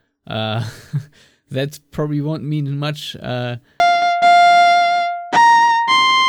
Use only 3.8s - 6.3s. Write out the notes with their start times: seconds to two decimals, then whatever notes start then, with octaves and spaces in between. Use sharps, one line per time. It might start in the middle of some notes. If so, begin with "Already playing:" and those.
Already playing: F5
4.23 F5
5.33 A#5
5.88 C6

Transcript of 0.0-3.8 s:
uh, that probably won't mean much uh,